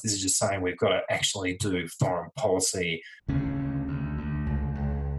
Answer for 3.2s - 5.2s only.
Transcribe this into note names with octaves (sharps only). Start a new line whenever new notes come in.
D2 C#3 C#4
D2
D2
D2
C#2
C#2